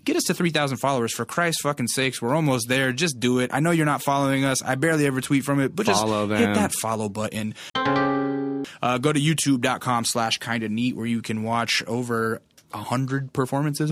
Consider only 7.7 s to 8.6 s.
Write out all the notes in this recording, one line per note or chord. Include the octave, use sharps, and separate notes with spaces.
C4
C#3
G4